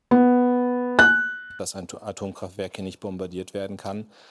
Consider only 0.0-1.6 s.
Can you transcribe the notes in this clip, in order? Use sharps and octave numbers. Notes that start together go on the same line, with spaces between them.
B3
F#6